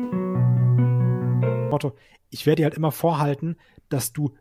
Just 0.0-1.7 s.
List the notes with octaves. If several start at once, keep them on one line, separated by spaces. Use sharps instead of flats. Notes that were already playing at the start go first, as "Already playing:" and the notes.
Already playing: B3
F#3
B2
B2
B3
F#3
B2
A3 A#4 C5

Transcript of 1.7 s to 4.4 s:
Motto, ich werde dir halt immer vorhalten, dass du